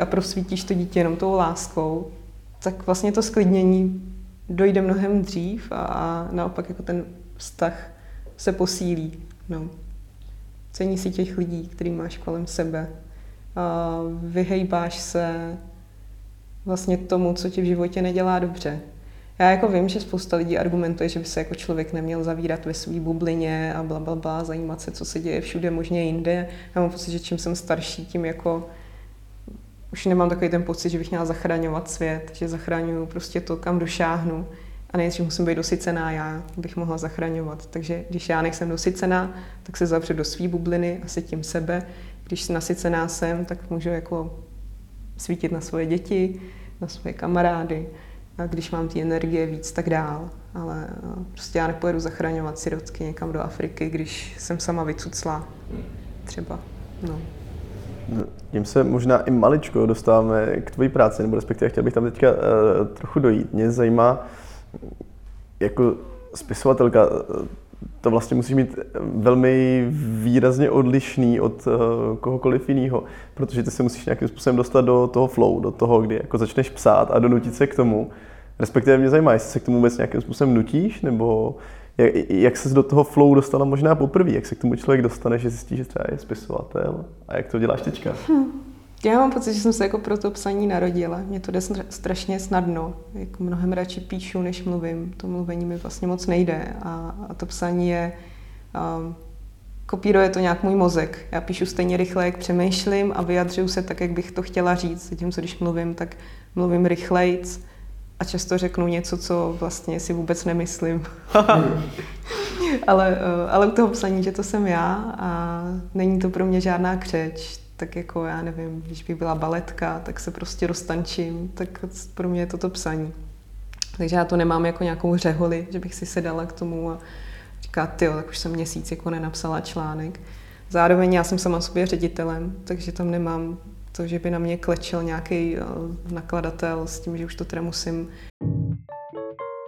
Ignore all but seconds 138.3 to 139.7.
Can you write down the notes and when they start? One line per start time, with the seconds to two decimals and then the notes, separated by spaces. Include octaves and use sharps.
138.41 C#2 G#2 B2 D#3 E3 C#4
138.89 D5 A5
139.13 E4 A4 C#5
139.39 A#4 C#5 C6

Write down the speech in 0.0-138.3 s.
a prosvítíš to dítě jenom tou láskou, tak vlastně to sklidnění dojde mnohem dřív a, a naopak jako ten vztah se posílí. No. Cení si těch lidí, který máš kolem sebe. A vyhejbáš se vlastně tomu, co ti v životě nedělá dobře. Já jako vím, že spousta lidí argumentuje, že by se jako člověk neměl zavírat ve své bublině a bla, bla, bla, zajímat se, co se děje všude možně jinde. Já mám pocit, že čím jsem starší, tím jako už nemám takový ten pocit, že bych měla zachraňovat svět, že zachraňuju prostě to, kam došáhnu. A nejdřív musím být dosycená já, abych mohla zachraňovat. Takže když já nejsem dosycená, tak se zavřu do své bubliny a tím sebe. Když nasycená jsem, tak můžu jako svítit na svoje děti, na svoje kamarády. A když mám ty energie víc, tak dál. Ale no, prostě já nepojedu zachraňovat sirotky někam do Afriky, když jsem sama vycucla. Třeba. No. Tím se možná i maličko dostáváme k tvojí práci, nebo respektive chtěl bych tam teďka uh, trochu dojít. Mě zajímá, jako spisovatelka, to vlastně musí mít velmi výrazně odlišný od uh, kohokoliv jiného, protože ty se musíš nějakým způsobem dostat do toho flow, do toho, kdy jako začneš psát a donutit se k tomu. Respektive mě zajímá, jestli se k tomu vůbec nějakým způsobem nutíš, nebo jak, jak se do toho flow dostala možná poprvé, jak se k tomu člověk dostane, že zjistí, že třeba je spisovatel a jak to děláš teďka? Hmm. Já mám pocit, že jsem se jako pro to psaní narodila. Mně to jde strašně snadno. Jako mnohem radši píšu, než mluvím. To mluvení mi vlastně moc nejde. A, a to psaní je... Um, kopíruje to nějak můj mozek. Já píšu stejně rychle, jak přemýšlím a vyjadřuju se tak, jak bych to chtěla říct. Zatímco když mluvím, tak mluvím rychlejc a často řeknu něco, co vlastně si vůbec nemyslím. ale, eh, ale u toho psaní, že to jsem já a není to pro mě žádná křeč, tak jako já nevím, když bych byla baletka, tak se prostě roztančím, tak pro mě je toto psaní. Takže já to nemám jako nějakou řeholi, že bych si sedala k tomu a říká, ty tak už jsem měsíc jako nenapsala článek. Zároveň já jsem sama sobě ředitelem, takže tam nemám to, že by na mě klečel nějaký eh, nakladatel s tím, že už to teda musím